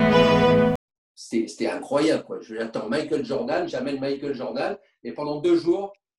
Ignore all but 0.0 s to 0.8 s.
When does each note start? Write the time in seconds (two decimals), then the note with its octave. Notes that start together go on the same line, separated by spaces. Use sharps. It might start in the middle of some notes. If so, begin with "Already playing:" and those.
Already playing: A2 E3 G#3 B3
0.13 B4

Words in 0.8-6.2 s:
C'était incroyable, quoi. Je attends Michael Jordan, j'amène Michael Jordan. Et pendant deux jours,